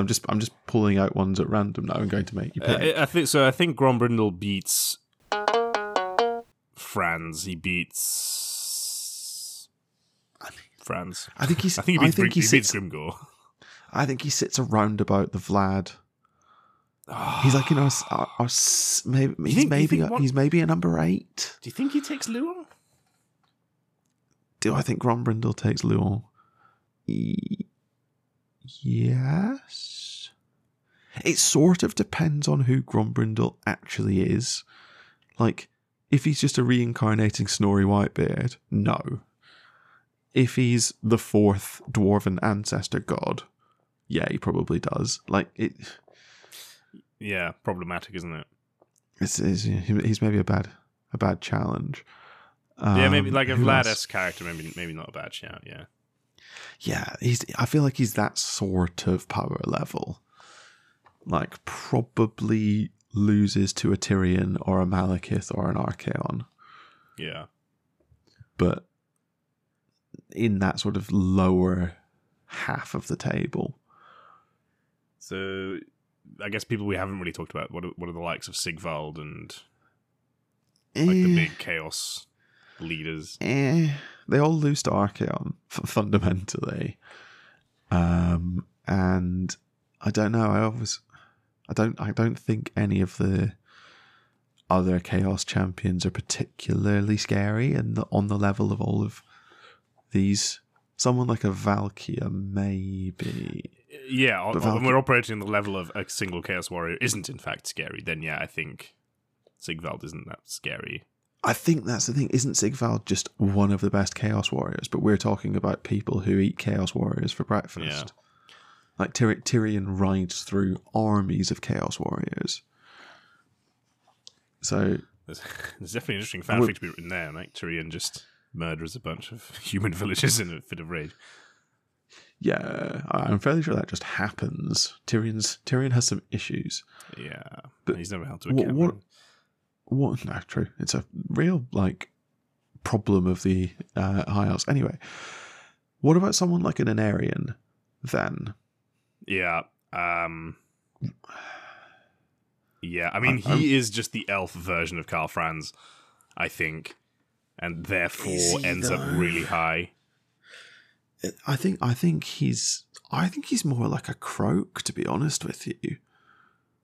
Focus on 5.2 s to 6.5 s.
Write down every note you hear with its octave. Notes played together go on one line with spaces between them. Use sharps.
G#3
G#3
A#3
G#3
F#3
A#3